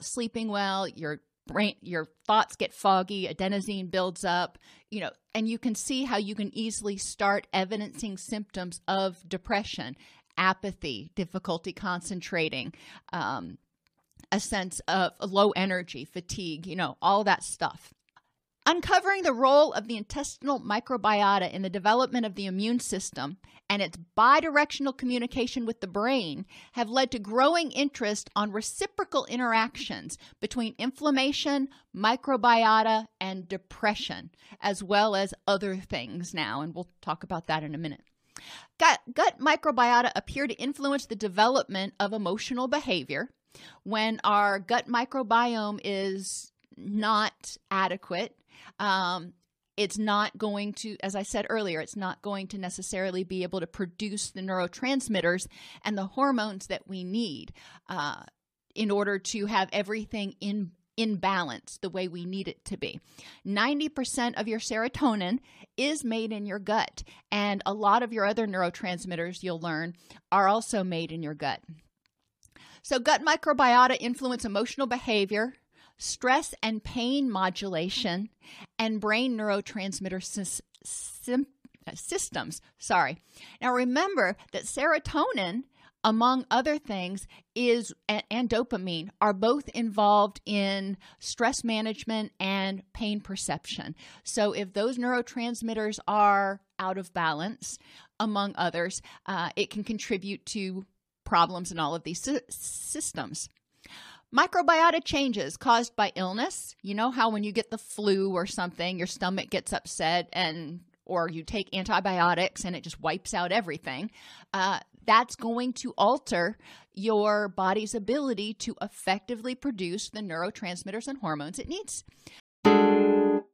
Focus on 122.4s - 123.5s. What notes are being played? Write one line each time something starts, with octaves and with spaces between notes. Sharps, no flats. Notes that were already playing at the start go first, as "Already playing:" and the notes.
G3 G#3 D4 F#4 G#4 A4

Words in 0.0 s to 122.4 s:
sleeping well, your brain your thoughts get foggy adenosine builds up you know and you can see how you can easily start evidencing symptoms of depression apathy, difficulty concentrating, um, a sense of low energy, fatigue, you know, all that stuff. Uncovering the role of the intestinal microbiota in the development of the immune system and its bidirectional communication with the brain have led to growing interest on reciprocal interactions between inflammation, microbiota, and depression, as well as other things now. And we'll talk about that in a minute. Gut, gut microbiota appear to influence the development of emotional behavior. When our gut microbiome is not adequate, um, it's not going to, as I said earlier, it's not going to necessarily be able to produce the neurotransmitters and the hormones that we need uh, in order to have everything in in balance the way we need it to be. 90% of your serotonin is made in your gut, and a lot of your other neurotransmitters you'll learn are also made in your gut. So, gut microbiota influence emotional behavior, stress and pain modulation, and brain neurotransmitter sy- uh, systems. Sorry. Now, remember that serotonin among other things, is and dopamine are both involved in stress management and pain perception. So, if those neurotransmitters are out of balance, among others, uh, it can contribute to problems in all of these systems. Microbiota changes caused by illness. You know how when you get the flu or something, your stomach gets upset and or you take antibiotics and it just wipes out everything. Uh, that's going to alter your body's ability to effectively produce the neurotransmitters and hormones it needs.